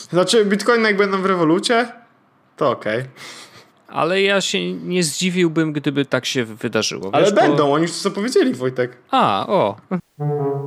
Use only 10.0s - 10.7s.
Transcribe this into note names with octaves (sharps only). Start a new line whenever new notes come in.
D3
C#3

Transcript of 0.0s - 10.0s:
Znaczy, bitcoiny jak będą w Revolucie, to okej. Okay. Ale ja się nie zdziwiłbym, gdyby tak się wydarzyło. Ale będą, bo... oni już to powiedzieli, Wojtek. A, o,